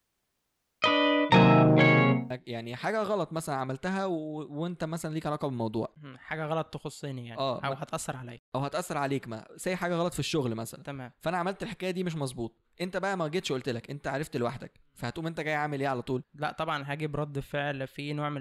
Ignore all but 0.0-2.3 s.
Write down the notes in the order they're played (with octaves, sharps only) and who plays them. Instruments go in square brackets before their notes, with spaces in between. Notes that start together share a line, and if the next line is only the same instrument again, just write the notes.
[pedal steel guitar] D4 B4 D#5
[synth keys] C3 F#3 A#3 [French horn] D#3 [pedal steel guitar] E5 G#5 A#5
[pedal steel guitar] C#3 C#4 C#5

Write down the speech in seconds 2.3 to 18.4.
يعني حاجة غلط مثلا عملتها و... وأنت مثلا ليك علاقة بالموضوع. حاجة غلط تخصني يعني. آه، أو هتأثر عليا. أو هتأثر عليك ما زي حاجة غلط في الشغل مثلا. تمام. فأنا عملت الحكاية دي مش مظبوط. أنت بقى ما جيتش قلت لك أنت عرفت لوحدك. فهتقوم أنت جاي عامل إيه على طول؟ لا طبعا هجيب رد فعل في نوع من